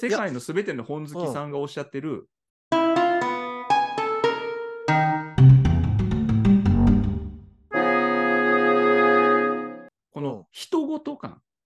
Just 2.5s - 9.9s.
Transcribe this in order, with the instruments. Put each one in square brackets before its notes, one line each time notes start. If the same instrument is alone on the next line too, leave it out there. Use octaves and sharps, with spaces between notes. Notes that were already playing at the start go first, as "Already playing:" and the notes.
[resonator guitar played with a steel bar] E4
F4
B3
G#5
A4
A#4
D#3
[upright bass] C3
C#4
E2
G#2
F#3
D2
A2
G3
F#1
G2
D2
[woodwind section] C#3 F3 B3 D#4 G#4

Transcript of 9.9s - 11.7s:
こうん。の人ごと感。